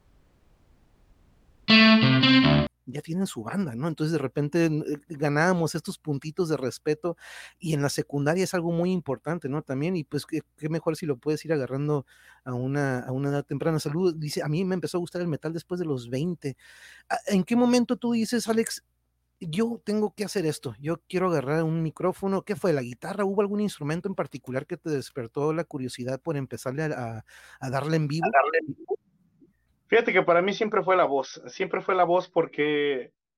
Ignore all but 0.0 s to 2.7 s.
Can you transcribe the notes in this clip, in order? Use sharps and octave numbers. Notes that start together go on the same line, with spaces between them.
A3
C3
C4
D2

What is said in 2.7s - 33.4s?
ya tienen su banda, ¿no? Entonces de repente eh, ganábamos estos puntitos de respeto y en la secundaria es algo muy importante, ¿no? También, y pues qué, mejor si lo puedes ir agarrando a una, a una edad temprana. Salud, dice, a mí me empezó a gustar el metal después de los 20. Ah, ¿En qué momento tú dices, Alex, yo tengo que hacer esto, yo quiero agarrar un micrófono, ¿qué fue? ¿La guitarra? ¿Hubo algún instrumento en particular que te despertó la curiosidad por empezarle a, a darle en vivo? A darle en vivo Fíjate que para mí siempre fue la voz, siempre fue la voz porque